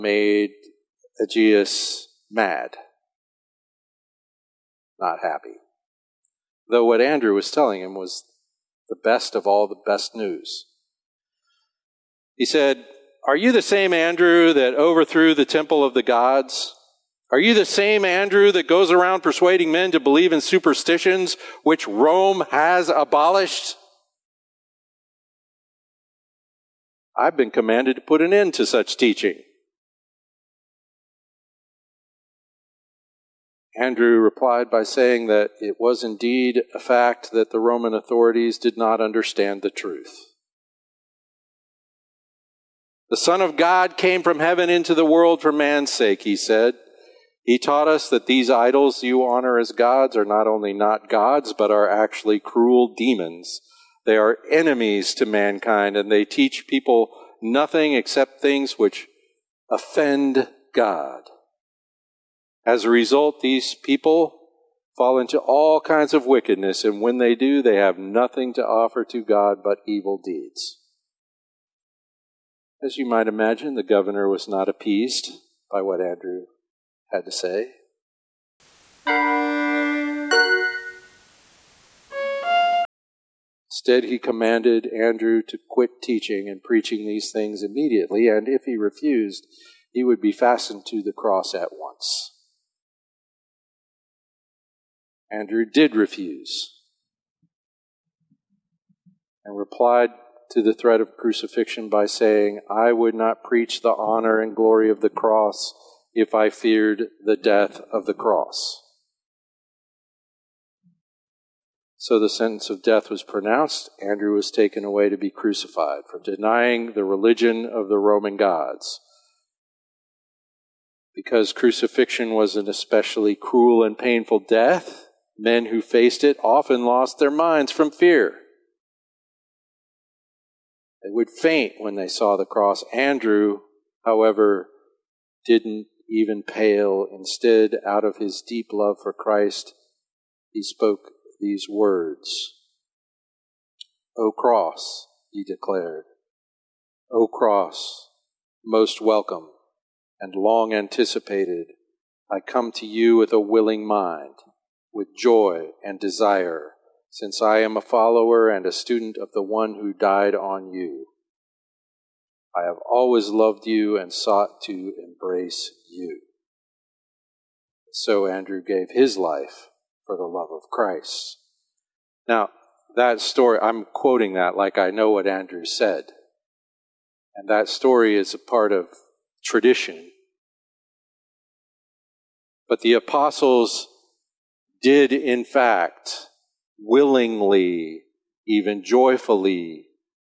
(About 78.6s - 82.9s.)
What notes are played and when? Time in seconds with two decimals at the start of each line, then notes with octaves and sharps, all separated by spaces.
79.07 D4 A#4 F#5 B5 G6 B6 C7
80.31 F#4 A#4 F#6 A#6
82.12 C#5
82.44 F5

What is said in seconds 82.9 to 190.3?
Instead, he commanded Andrew to quit teaching and preaching these things immediately, and if he refused, he would be fastened to the cross at once. Andrew did refuse and replied to the threat of crucifixion by saying, I would not preach the honor and glory of the cross if I feared the death of the cross. So the sentence of death was pronounced. Andrew was taken away to be crucified for denying the religion of the Roman gods. Because crucifixion was an especially cruel and painful death, men who faced it often lost their minds from fear. They would faint when they saw the cross. Andrew, however, didn't even pale. Instead, out of his deep love for Christ, he spoke these words O cross, he declared, O cross, most welcome and long anticipated, I come to you with a willing mind, with joy and desire, since I am a follower and a student of the one who died on you. I have always loved you and sought to embrace you. So Andrew gave his life for the love of Christ. Now, that story, I'm quoting that like I know what Andrew said. And that story is a part of tradition. But the apostles did, in fact, willingly, even joyfully,